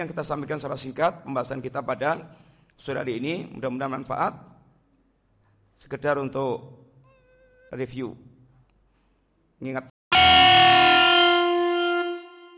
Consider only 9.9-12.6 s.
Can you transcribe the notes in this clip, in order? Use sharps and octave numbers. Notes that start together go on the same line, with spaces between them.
F4 F#5